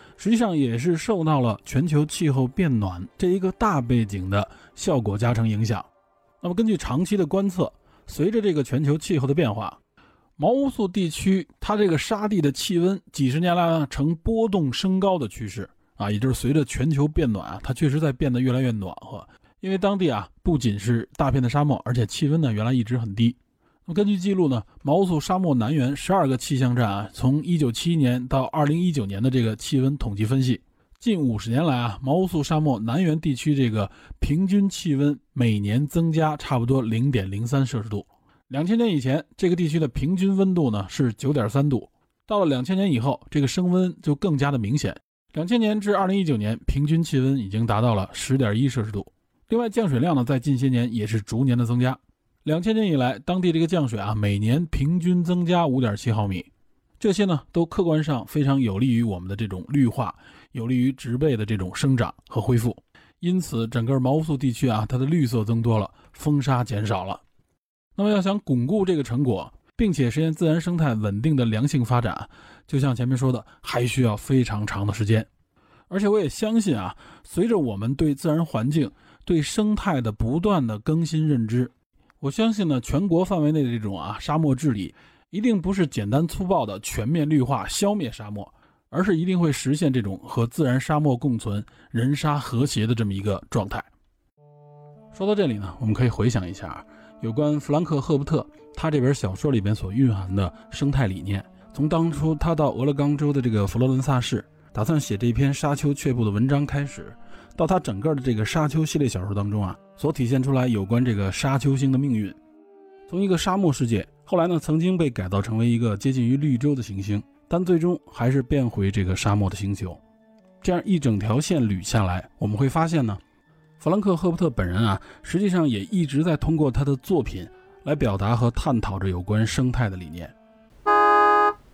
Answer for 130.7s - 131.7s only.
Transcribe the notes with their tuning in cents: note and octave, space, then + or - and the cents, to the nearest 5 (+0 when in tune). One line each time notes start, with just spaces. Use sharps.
D4 +40 F4 -35 G#4 +0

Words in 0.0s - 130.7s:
实际上也是受到了全球气候变暖这一个大背景的效果加成影响。那么根据长期的观测，随着这个全球气候的变化，毛乌素地区它这个沙地的气温几十年来呢呈波动升高的趋势。啊，也就是随着全球变暖啊，它确实在变得越来越暖和。因为当地啊不仅是大片的沙漠，而且气温呢原来一直很低。那么根据记录呢，毛乌素沙漠南缘十二个气象站啊，从一九七一年到二零一九年的这个气温统计分析，近五十年来啊，毛乌素沙漠南缘地区这个平均气温每年增加差不多零点零三摄氏度。两千年以前，这个地区的平均温度呢是九点三度，到了两千年以后，这个升温就更加的明显。两千年至二零一九年，平均气温已经达到了十点一摄氏度。另外，降水量呢，在近些年也是逐年的增加。两千年以来，当地这个降水啊，每年平均增加五点七毫米，这些呢，都客观上非常有利于我们的这种绿化，有利于植被的这种生长和恢复。因此，整个毛乌素地区啊，它的绿色增多了，风沙减少了。那么，要想巩固这个成果，并且实现自然生态稳定的良性发展，就像前面说的，还需要非常长的时间。而且，我也相信啊，随着我们对自然环境、对生态的不断的更新认知，我相信呢，全国范围内的这种啊沙漠治理，一定不是简单粗暴的全面绿化消灭沙漠。而是一定会实现这种和自然沙漠共存、人沙和谐的这么一个状态。说到这里呢，我们可以回想一下有关弗兰克·赫伯特他这本小说里边所蕴含的生态理念。从当初他到俄勒冈州的这个佛罗伦萨市，打算写这篇沙丘却步的文章开始，到他整个的这个沙丘系列小说当中啊，所体现出来有关这个沙丘星的命运，从一个沙漠世界，后来呢曾经被改造成为一个接近于绿洲的行星。但最终还是变回这个沙漠的星球，这样一整条线捋下来，我们会发现呢，弗兰克·赫伯特本人啊，实际上也一直在通过他的作品来表达和探讨着有关生态的理念，